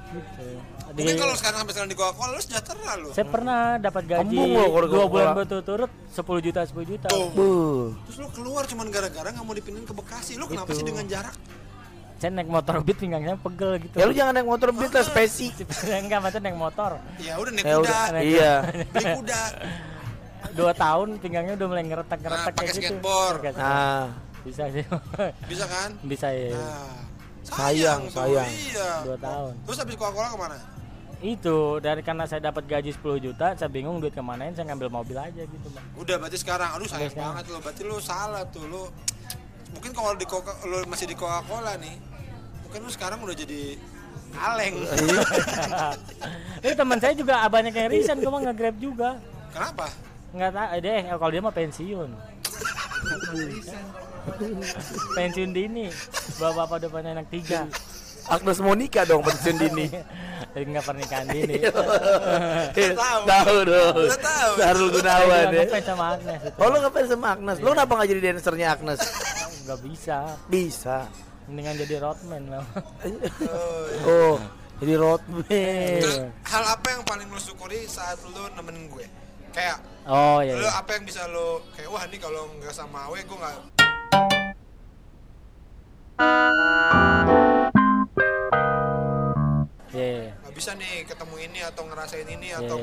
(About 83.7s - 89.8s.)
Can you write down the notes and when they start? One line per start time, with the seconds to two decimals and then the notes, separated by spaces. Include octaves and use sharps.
83.79 A#4
84.12 G3
84.30 D5
86.19 B3 D#4 D#5 F6 F#6
86.58 E3
86.91 D#1 F2 D6
87.27 A3 B3 C4 D4 F#4 A4
87.75 G#3 C4 C6
88.17 G4 C5 D#5
88.52 C#2 A#4 B4 D#5 F5 G5
89.36 D2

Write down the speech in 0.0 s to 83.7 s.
Gitu. Mungkin Di- kalau sekarang sampai sekarang di Coca-Cola lu sejahtera lu. saya pernah dapat gaji dua bulan berturut-turut 10 juta 10 juta Tuh. Terus lu keluar cuman gara-gara nggak mau dipindahin ke Bekasi. Lu kenapa Itu. sih dengan jarak? saya naik motor beat pinggangnya pegel gitu Ya lu jangan naik motor beat lah spesi enggak maksudnya naik motor Ya udah naik Ya kuda. udah Naik Iya Beli kuda. dua tahun pinggangnya udah mulai ngeretak ngeretak Nah, kayak gitu skateboard. Nah bisa sih Bisa kan? bisa ya Nah. Sayang, tuh, sayang. Iya. dua tahun Terus habis Coca-Cola ke mana? Itu dari karena saya dapat gaji 10 juta saya bingung duit kemanain saya ngambil mobil aja gitu bang Udah berarti sekarang, aduh sayang sekarang. banget lo. Berarti lu salah tuh lu. Mungkin kalau di Coca lu masih di Coca-Cola nih, mungkin lu sekarang udah jadi kaleng. ini teman saya juga banyak yang resign gue mah nge-grab juga Kenapa? nggak tahu deh kalau dia mah pensiun pensiun dini bapak-bapak udah punya anak tiga Agnes Monica dong pensiun dini jadi nggak pernikahan dini tahu. Tahu dong tahu. Darul Gunawan ya ngefans sama Agnes itu Oh lu ngefans sama Agnes? Lu kenapa gak jadi dancernya Agnes? nggak bisa Bisa mendingan jadi roadman lah Oh jadi roadman Terus hal apa yang paling lu syukuri saat lu nemenin gue? Kayak oh iya lu iya. apa yang bisa lu kayak wah nih kalau nggak sama Awe gue nggak